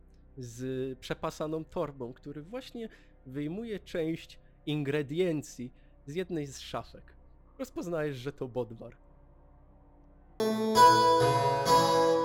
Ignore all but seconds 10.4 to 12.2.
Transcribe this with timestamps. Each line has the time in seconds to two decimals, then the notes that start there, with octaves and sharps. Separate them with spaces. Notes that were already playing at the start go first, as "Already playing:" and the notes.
Already playing: A3
10.75 E4 B4
11.20 C#3
11.66 E3 C#4 E4